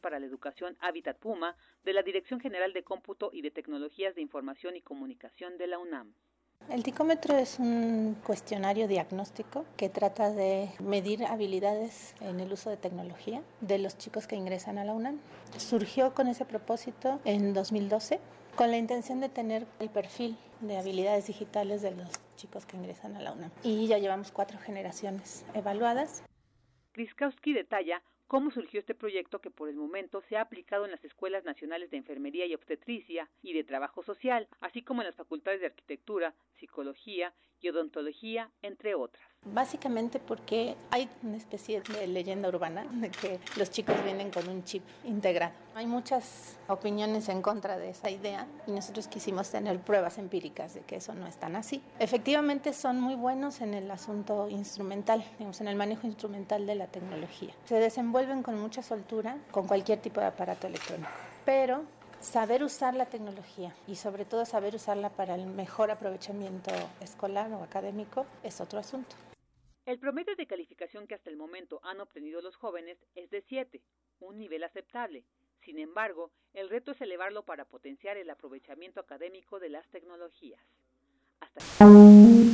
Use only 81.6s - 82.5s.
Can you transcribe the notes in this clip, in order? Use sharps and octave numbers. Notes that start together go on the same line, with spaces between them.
G#3
A#3